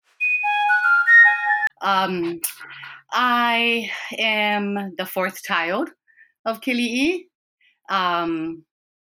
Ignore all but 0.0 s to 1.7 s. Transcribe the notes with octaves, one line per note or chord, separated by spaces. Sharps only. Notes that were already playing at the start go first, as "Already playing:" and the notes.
D#7
G#5
F#6
F6
A#6
G#5
A6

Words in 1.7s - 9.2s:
Um, I am the fourth child of Keli'i, um,